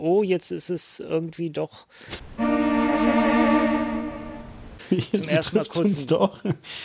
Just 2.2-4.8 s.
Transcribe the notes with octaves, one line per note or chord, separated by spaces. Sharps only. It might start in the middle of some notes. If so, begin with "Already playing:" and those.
A#3 D4 D#4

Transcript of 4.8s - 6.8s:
zum ersten Mal kurz. Uns doch.